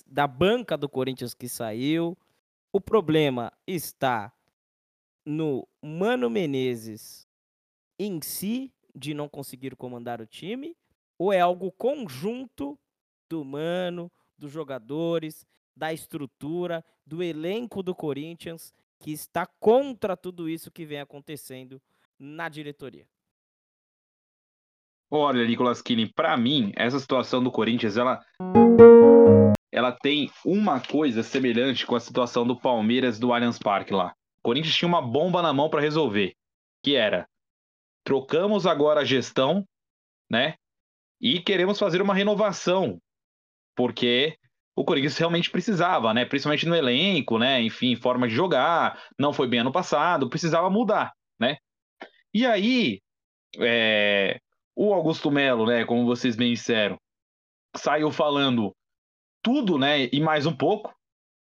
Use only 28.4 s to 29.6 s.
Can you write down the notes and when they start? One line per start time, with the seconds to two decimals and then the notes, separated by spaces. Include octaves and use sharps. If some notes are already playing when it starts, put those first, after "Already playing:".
Already playing: F#3
28.55 A#3 G#4
28.79 A#3 A#4
29.02 C#4
29.26 G#2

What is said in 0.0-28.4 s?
da banca do Corinthians que saiu. O problema está no Mano Menezes em si de não conseguir comandar o time ou é algo conjunto do Mano, dos jogadores, da estrutura, do elenco do Corinthians que está contra tudo isso que vem acontecendo na diretoria? Olha, Nicolas Killing, para mim, essa situação do Corinthians, ela,